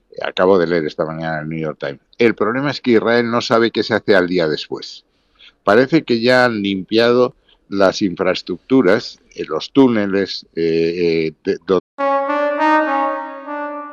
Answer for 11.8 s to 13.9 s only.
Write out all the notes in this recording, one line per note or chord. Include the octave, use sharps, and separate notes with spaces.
C#4
D4
D#4
C#4
D4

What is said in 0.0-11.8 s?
Acabo de leer esta mañana en el New York Times. El problema es que Israel no sabe qué se hace al día después. Parece que ya han limpiado las infraestructuras, eh, los túneles eh, eh,